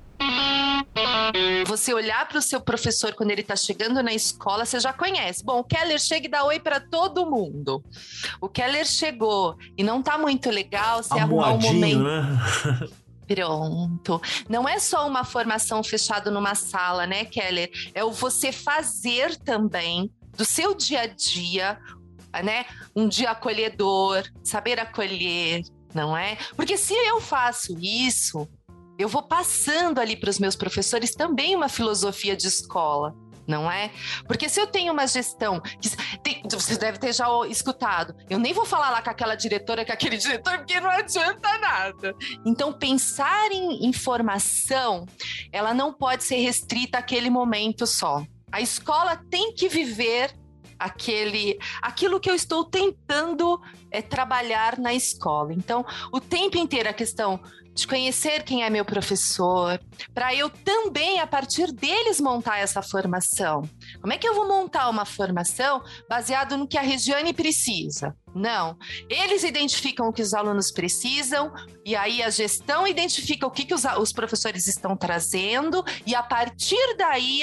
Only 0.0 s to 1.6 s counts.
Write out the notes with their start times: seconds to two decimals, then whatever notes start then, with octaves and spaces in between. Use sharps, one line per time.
0.20 C#4
0.29 B3
0.37 C#4
0.96 A3
1.05 B3
1.14 A3
1.34 F#3